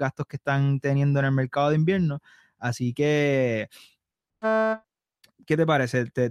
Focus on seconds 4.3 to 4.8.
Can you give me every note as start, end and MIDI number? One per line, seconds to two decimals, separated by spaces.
4.43 4.72 57